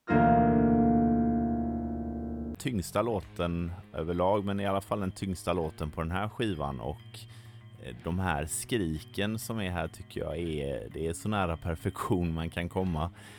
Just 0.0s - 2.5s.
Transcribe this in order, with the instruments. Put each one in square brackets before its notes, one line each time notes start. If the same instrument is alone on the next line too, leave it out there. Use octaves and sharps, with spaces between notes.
[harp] E1 D2 A#3 F4 D#5 F6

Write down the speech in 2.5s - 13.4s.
tyngsta låten överlag men i alla fall den tyngsta låten på den här skivan och eh, de här skriken som är här tycker jag är, det är så nära perfektion man kan komma.